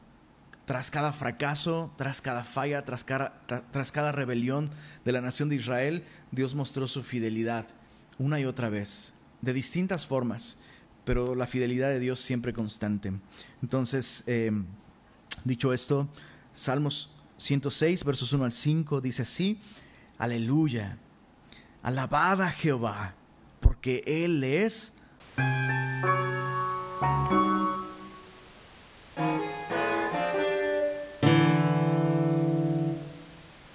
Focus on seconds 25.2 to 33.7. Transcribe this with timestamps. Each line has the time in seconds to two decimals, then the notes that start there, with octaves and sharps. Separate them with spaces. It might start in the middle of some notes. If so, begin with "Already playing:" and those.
25.38 C3 G5 G#5
25.69 A5
26.03 F#3 C#5
27.01 C#2 F#5 A#5
27.30 F#3 G3 D#4 C#6
29.17 D#3 F3 C#4
29.39 G#4
29.70 A2 G#3 B3
30.11 F3 C4 D4
30.34 D4 G4
31.23 D3 E3